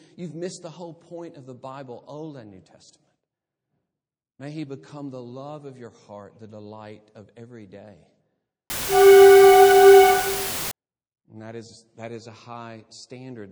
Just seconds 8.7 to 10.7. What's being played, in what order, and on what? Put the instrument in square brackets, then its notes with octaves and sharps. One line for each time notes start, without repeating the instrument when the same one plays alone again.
[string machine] G4 F#5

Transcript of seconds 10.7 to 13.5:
And that is, that is a high standard.